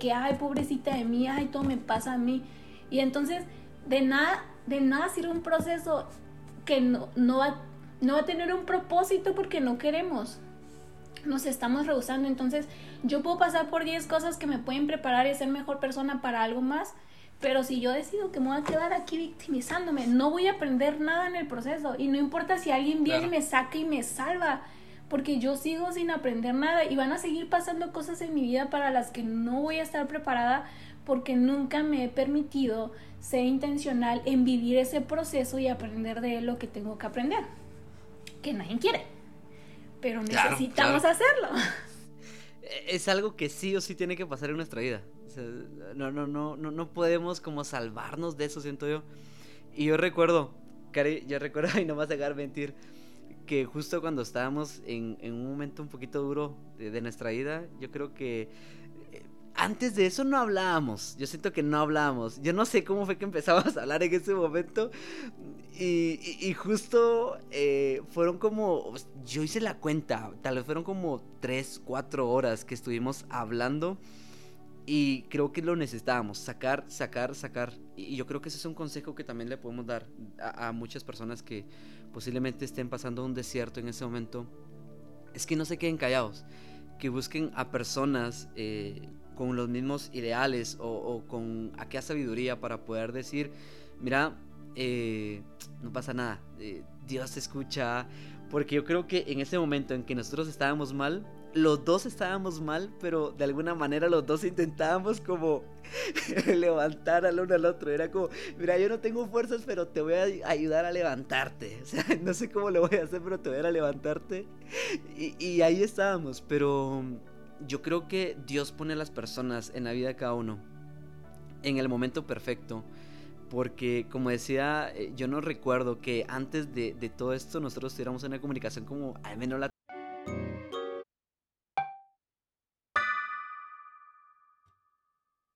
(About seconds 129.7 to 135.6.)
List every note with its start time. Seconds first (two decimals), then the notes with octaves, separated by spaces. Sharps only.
129.89 D4 F#4 F#5
130.26 F2 A#2 G3 D#4 C5 C#5 D#6 C#7
130.72 C#4 F#4 G4 A#4 C#5 C#6 D#6
131.77 G5
132.96 D6 D#6 F#6 A6 B6 D7